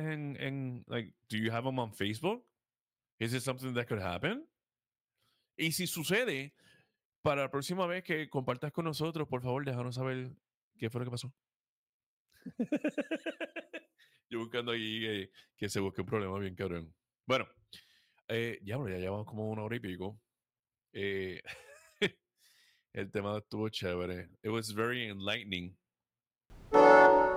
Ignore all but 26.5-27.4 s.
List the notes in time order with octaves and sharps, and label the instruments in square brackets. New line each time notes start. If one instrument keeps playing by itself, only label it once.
[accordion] E3 B3 D4 A4 [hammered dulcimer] F#3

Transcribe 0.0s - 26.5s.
en, en like, do you have him on Facebook? Is it something that could happen? Y si sucede, para la próxima vez que compartas con nosotros, por favor, déjanos saber qué fue lo que pasó. Yo buscando ahí que se busque un problema bien cabrón. Bueno, eh, ya, ya llevamos como una hora y pico. Eh, el tema estuvo chévere. It was very enlightening.